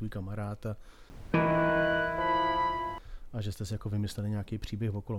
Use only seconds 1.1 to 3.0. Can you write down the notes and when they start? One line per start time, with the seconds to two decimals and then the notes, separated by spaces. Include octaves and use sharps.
1.34 D#3 E3 E4 F#6
2.18 F3 B5